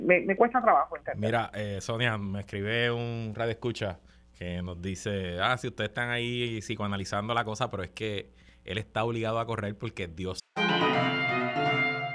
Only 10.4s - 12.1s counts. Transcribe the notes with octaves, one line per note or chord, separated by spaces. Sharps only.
F3 G#3 G5
D3 F3 B5
B2 D3 D#5
C3 F5
B2 D#5
F5
D3 F5
C3